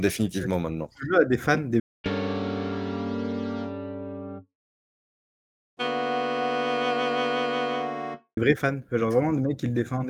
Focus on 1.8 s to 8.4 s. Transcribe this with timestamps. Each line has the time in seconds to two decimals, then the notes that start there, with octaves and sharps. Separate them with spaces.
2.06 G2 G3 A#3 C#4 A4 C#5
5.80 D3 A#3 B3 F#4